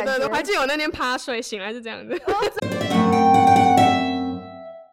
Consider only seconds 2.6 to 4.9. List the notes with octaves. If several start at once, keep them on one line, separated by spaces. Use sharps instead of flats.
C5
D5
E5
F#2 F#3 A3 C4 F#5
G5
F#5
G5
F#5
E5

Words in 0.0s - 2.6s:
对对对对，我还记得我那天趴睡醒来是这样子。